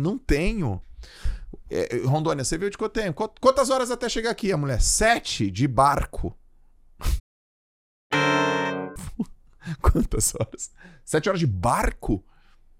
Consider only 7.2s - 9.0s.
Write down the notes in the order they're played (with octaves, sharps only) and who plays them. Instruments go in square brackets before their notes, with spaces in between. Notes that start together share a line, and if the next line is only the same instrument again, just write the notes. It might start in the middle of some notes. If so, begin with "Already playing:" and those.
[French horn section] F#2 [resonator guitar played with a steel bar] D3 [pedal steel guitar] A4 A#4 [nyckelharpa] C5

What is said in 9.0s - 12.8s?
Quantas horas? Sete horas de barco?